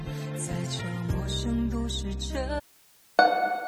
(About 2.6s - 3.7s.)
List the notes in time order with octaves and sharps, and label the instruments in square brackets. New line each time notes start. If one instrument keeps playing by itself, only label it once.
[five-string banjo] F#5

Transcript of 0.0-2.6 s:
在这陌生都市彻